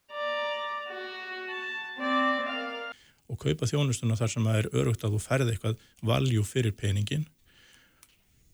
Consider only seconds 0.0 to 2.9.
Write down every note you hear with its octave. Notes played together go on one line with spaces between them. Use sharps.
D5 A#5
F#4
A5
C4 D5
A#4 F5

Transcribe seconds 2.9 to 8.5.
og kaupa þjónustuna þar sem það er örugt að þú ferði eitthvað valjú fyrir peningin